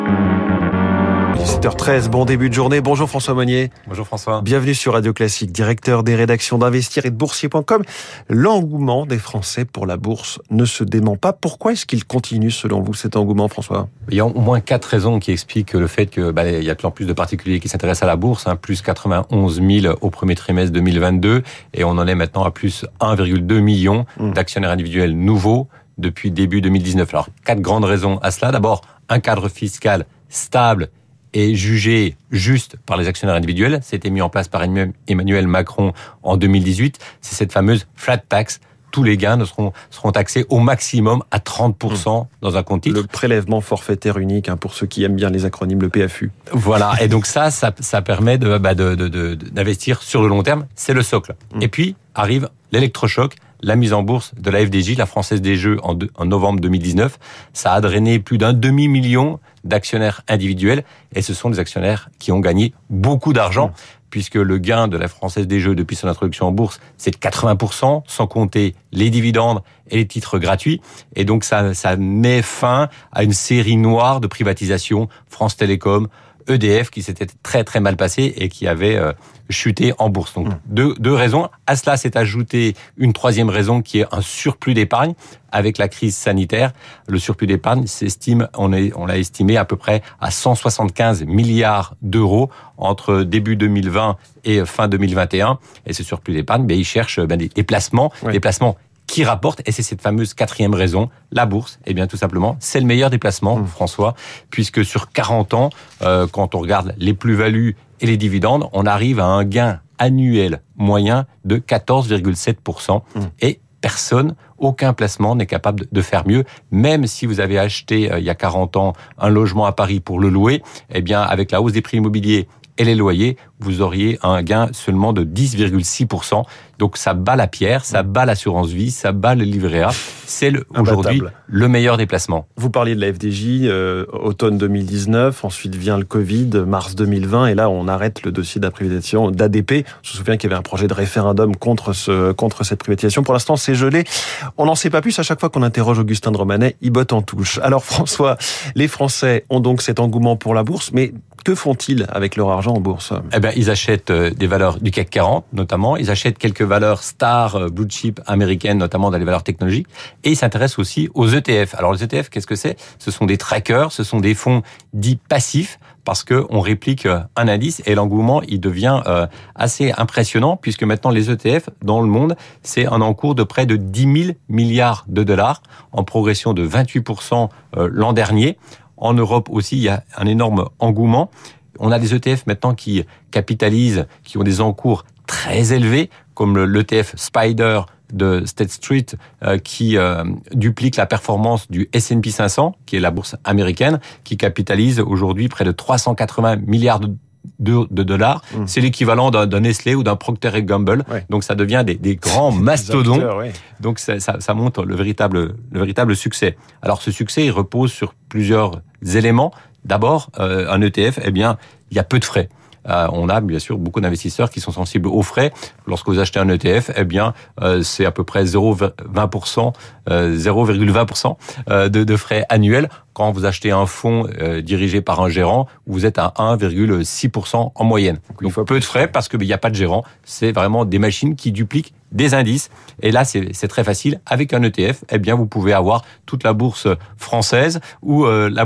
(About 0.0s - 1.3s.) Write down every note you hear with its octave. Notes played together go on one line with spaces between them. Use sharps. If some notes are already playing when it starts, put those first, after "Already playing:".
Already playing: D#3 G#3 C#4
G2
F#2
F#2
F2
F#2 G3 A#3 D4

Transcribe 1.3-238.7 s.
7h13, bon début de journée. Bonjour François Monnier. Bonjour François. Bienvenue sur Radio Classique, directeur des rédactions d'Investir et de Boursier.com. L'engouement des Français pour la bourse ne se dément pas. Pourquoi est-ce qu'il continue selon vous cet engouement François? Il y a au moins quatre raisons qui expliquent le fait que bah, il y a de plus en plus de particuliers qui s'intéressent à la bourse, hein, plus 91 000 au premier trimestre 2022 et on en est maintenant à plus 1,2 million mmh. d'actionnaires individuels nouveaux depuis début 2019. Alors quatre grandes raisons à cela. D'abord, un cadre fiscal stable est jugé juste par les actionnaires individuels. C'était mis en place par Emmanuel Macron en 2018. C'est cette fameuse flat tax. Tous les gains seront, seront taxés au maximum à 30% dans un compte titre. Le prélèvement forfaitaire unique, hein, pour ceux qui aiment bien les acronymes, le PFU. Voilà. Et donc ça, ça, ça permet de, bah de, de, d'investir sur le long terme. C'est le socle. Mm. Et puis arrive l'électrochoc la mise en bourse de la FDJ, la Française des Jeux, en, en novembre 2019. Ça a drainé plus d'un demi-million d'actionnaires individuels et ce sont des actionnaires qui ont gagné beaucoup d'argent. Mmh. puisque le gain de la Française des Jeux depuis son introduction en bourse, c'est de 80%, sans compter les dividendes et les titres gratuits. Et donc ça, ça met fin à une série noire de privatisation, France Télécom, EDF, qui s'était très très mal passé et qui avait euh, chuté en bourse. Donc mmh. deux, deux raisons. À cela s'est ajouté une troisième raison qui est un surplus d'épargne avec la crise sanitaire. Le surplus d'épargne s'estime, on est, on l'a estimé à peu près à 175 milliards d'euros entre début 2020 et fin 2021. Et ce surplus d'épargne, ben, il cherche ben, des, placements, des placements qui rapporte, et c'est cette fameuse quatrième raison, la bourse, eh bien tout simplement, c'est le meilleur déplacement, mmh. François, puisque sur 40 ans, euh, quand on regarde les plus-values et les dividendes, on arrive à un gain annuel moyen de 14,7%. Mmh. Et personne, aucun placement n'est capable de faire mieux. Même si vous avez acheté euh, il y a 40 ans un logement à Paris pour le louer, eh bien avec la hausse des prix immobiliers et les loyers, vous auriez un gain seulement de 10,6%. Donc ça bat la pierre, ça bat l'assurance vie, ça bat le livret A. C'est aujourd'hui le meilleur déplacement. Vous parliez de la FDJ, euh, automne 2019, ensuite vient le Covid, mars 2020, et là on arrête le dossier de la privatisation d'ADP. Je me souviens qu'il y avait un projet de référendum contre, ce, contre cette privatisation. Pour l'instant c'est gelé. On n'en sait pas plus à chaque fois qu'on interroge Augustin de Romanet, il botte en touche. Alors François, les Français ont donc cet engouement pour la bourse, mais que font-ils avec leur argent en bourse? Eh ben, ils achètent euh, des valeurs du CAC 40, notamment. Ils achètent quelques valeurs stars euh, blue chip américaines, notamment dans les valeurs technologiques. Et ils s'intéressent aussi aux ETF. Alors, les ETF, qu'est-ce que c'est? Ce sont des trackers, ce sont des fonds dits passifs parce que on réplique euh, un indice et l'engouement il devient assez impressionnant puisque maintenant les ETF dans le monde c'est un encours de près de 10 000 milliards de dollars en progression de 28% l'an dernier. En Europe aussi, il y a un énorme engouement. On a des ETF maintenant qui capitalisent, qui ont des encours très élevés, comme l'ETF Spider de State Street, euh, qui euh, duplique la performance du S&P 500, qui est la bourse américaine, qui capitalise aujourd'hui près de 380 milliards de de, dollars. Mmh. C'est l'équivalent d'un Nestlé ou d'un Procter Gamble. Donc ça devient des, grands mastodons. Donc ça, ça, montre le véritable, le véritable succès. Alors ce succès, il repose sur plusieurs éléments. D'abord, euh, un ETF, eh bien, il y a peu de frais. Euh, on a bien sûr beaucoup d'investisseurs qui sont sensibles aux frais. Lorsque vous achetez un ETF, eh bien, euh, c'est à peu près 0,20%, 0,20% euh, de, de frais annuels. Quand vous achetez un fonds dirigé par un gérant, vous êtes à 1,6% en moyenne. Donc, Donc peu de frais parce qu'il n'y a pas de gérant. C'est vraiment des machines qui dupliquent des indices. Et là, c'est très facile. Avec un ETF, eh bien, vous pouvez avoir toute la bourse française ou euh, la